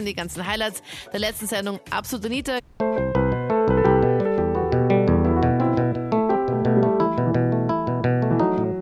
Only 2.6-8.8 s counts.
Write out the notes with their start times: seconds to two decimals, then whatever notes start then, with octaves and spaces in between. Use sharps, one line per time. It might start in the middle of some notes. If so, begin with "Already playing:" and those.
2.80 A3 C5
2.96 C2 C5
3.15 C2 B4
3.32 B2
3.50 A3 A4
3.68 C2 B4
3.77 A4
3.84 C2 G4
4.02 B2
4.20 G3
4.25 A4
4.38 E2 G4
4.55 B3 F#4
4.72 B2 G4
4.90 G3 A4
5.08 E2
5.25 B3 E4
5.36 F#4
5.43 B2
5.60 C4 E4
5.77 B2
5.95 B2
6.12 A3
6.29 C4 G4
6.48 B2 A3
6.65 B2 A3
6.77 G3
6.83 A3
7.00 E3 E4
7.18 B2
7.26 E3
7.34 B2
7.52 A3
7.69 E4
7.87 B2
8.04 B2
8.22 A3
8.31 E3
8.39 F#3 D#4
8.58 A2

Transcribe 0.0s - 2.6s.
die ganzen Highlights der letzten Sendung Absolut Anita,